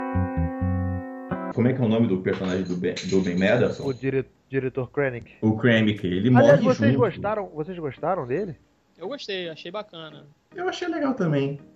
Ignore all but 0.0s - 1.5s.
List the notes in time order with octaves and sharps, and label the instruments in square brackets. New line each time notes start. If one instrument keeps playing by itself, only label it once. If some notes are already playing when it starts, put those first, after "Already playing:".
Already playing: [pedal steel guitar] C4 F#4 B4
[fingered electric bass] F#2
E2
F#2
[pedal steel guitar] F#3 C4 E4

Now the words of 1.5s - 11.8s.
Como é que é o nome do personagem do Ben, do ben Mendelsohn? O dire- diretor Krennic. O Krennic, ele Aliás, morre vocês junto. gostaram, vocês gostaram dele? Eu gostei, achei bacana. Eu achei legal também.